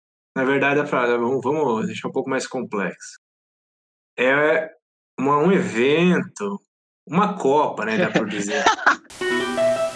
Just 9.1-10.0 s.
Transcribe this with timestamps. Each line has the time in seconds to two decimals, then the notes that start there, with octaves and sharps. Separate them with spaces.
9.21 F#4
9.30 B3 E4
9.40 G4
9.57 B2 E5
9.76 E5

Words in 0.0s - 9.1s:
Na verdade, a frase, vamos, vamos deixar um pouco mais complexo. É uma, um evento, uma Copa, né, dá por dizer.